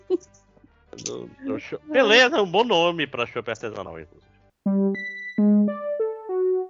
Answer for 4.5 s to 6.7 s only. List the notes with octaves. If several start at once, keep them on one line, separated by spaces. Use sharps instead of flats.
G3
B6
G#3
D5
A4
F#4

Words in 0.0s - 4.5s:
Do- do show- Beleza, é um bom nome pra show artesanal, inclusive.